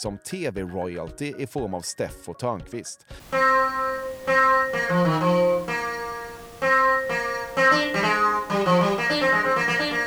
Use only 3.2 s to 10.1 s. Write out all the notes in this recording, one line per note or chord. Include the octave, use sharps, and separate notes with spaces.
C4
C4
A#3
F3
D#3
F3
A#3
C4
A#3
C4
D4
G3
G#3
G3
F3
G3
A#3
D4
C4
G#3
C4
A#3
A#3
D4
A#3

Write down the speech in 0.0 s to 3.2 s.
som tv-royalty i form av Steffo Törnqvist.